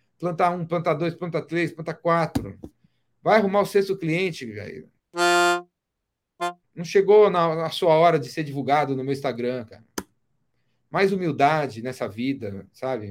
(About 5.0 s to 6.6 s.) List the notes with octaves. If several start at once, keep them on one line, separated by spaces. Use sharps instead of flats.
F3 F4
F3 F4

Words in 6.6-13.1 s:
Não chegou na, na, sua hora de ser divulgado no meu Instagram, cara. Mais humildade nessa vida, sabe?